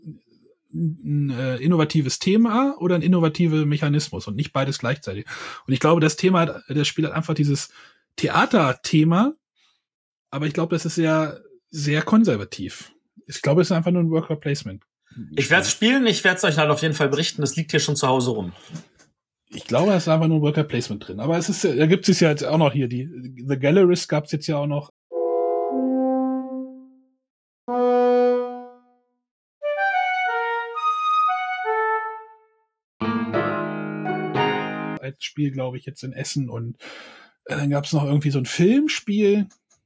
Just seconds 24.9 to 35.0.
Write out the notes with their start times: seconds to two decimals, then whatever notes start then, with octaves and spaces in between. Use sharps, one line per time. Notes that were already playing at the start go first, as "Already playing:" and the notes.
25.13 F4 F#4 G#4 B4
25.71 C4
27.69 B3
29.63 D5
29.76 G5
29.92 F#5
30.27 A#4
30.74 D#6
31.27 F#5
31.65 A4
33.01 A2 A#3 D6
33.34 D#3 G#3 F4 D5 E5
34.05 F#4 F#5
34.35 D#3 G#3 C4 G#4 F#5 A#5